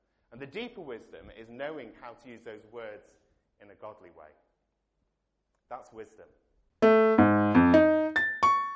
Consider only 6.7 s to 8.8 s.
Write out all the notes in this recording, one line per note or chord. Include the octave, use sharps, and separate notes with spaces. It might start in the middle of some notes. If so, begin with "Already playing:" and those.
A3
G#2
F2
D#4
A6
C#6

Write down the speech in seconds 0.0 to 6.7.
And the deeper wisdom is knowing how to use those words in a godly way. That's wisdom.